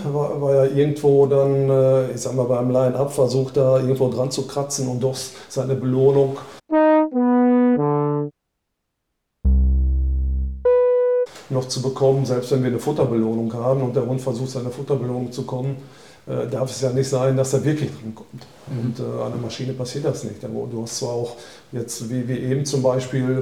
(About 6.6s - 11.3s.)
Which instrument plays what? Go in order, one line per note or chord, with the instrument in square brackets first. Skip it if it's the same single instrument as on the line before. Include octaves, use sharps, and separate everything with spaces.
[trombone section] D#4
B3
D3
[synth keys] C2
B4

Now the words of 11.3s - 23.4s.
noch zu bekommen, selbst wenn wir eine Futterbelohnung haben und der Hund versucht, seine Futterbelohnung zu kommen, äh, darf es ja nicht sein, dass er wirklich drankommt. Mhm. Und äh, an der Maschine passiert das nicht. Du hast zwar auch jetzt, wie, wie eben zum Beispiel,